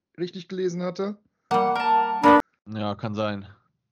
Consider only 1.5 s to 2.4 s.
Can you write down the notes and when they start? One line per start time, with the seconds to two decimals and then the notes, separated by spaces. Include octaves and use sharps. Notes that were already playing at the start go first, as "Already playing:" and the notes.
1.51 G3 A#3 F#5
1.75 A#4 A5
2.24 A#3 B3 D4 F4 A#4 B5